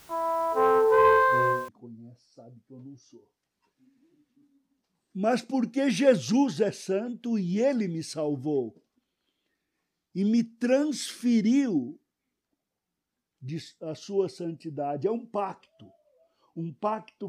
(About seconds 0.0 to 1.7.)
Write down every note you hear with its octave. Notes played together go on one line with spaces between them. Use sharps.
E4
C4 A4
C5
B2